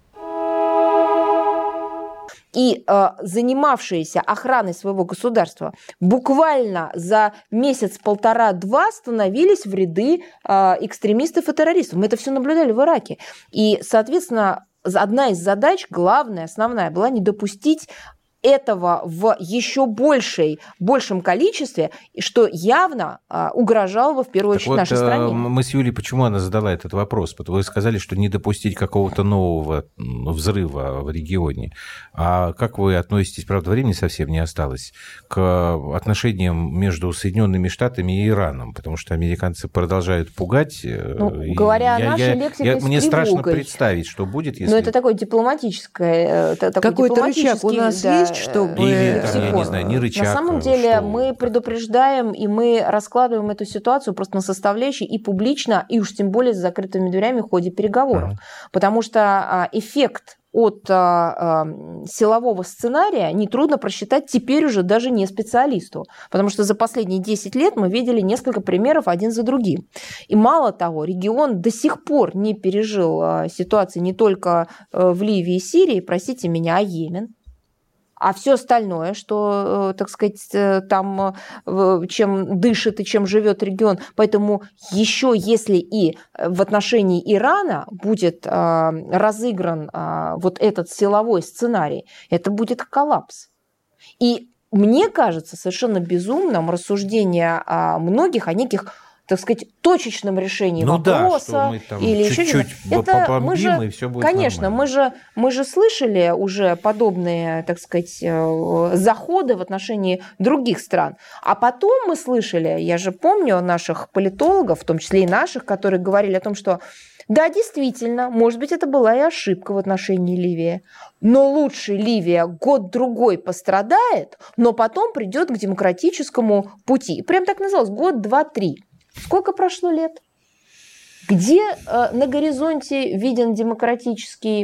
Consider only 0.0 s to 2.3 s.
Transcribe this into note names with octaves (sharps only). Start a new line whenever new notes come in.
E4 G#4